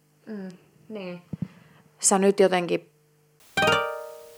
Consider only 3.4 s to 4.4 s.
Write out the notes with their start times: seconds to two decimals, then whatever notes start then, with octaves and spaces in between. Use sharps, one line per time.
3.57 G5
3.62 D#5
3.67 A#4
3.72 D5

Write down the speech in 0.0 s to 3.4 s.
Mm, niin. Sä nyt jotenkin,